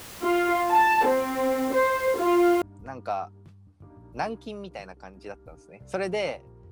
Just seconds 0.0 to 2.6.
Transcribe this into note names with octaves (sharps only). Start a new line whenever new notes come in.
F4
A5
C4
C5
F4